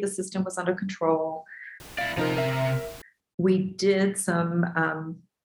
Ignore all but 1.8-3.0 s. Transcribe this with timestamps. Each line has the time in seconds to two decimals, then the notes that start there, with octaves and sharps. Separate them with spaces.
1.99 E4 D5 F5
2.17 C3 F3 D#4 A#4 A#5
2.37 A#4 E5